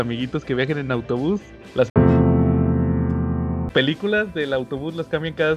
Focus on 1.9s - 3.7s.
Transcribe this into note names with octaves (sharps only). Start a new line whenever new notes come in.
E2 C3 F3 A3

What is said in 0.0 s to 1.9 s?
amiguitos que viajen en autobús. Las